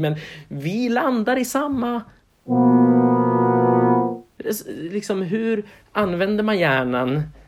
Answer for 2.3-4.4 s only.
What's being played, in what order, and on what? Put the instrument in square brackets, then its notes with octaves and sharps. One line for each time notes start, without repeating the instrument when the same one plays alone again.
[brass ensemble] B2 F3 A#3 B3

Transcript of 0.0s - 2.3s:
Men vi landar i samma,